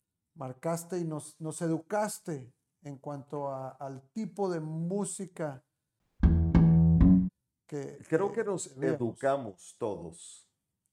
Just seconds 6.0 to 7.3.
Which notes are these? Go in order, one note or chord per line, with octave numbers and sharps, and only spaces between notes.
E2
E2
F#2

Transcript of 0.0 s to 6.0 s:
marcaste y nos, nos educaste en cuanto al tipo de música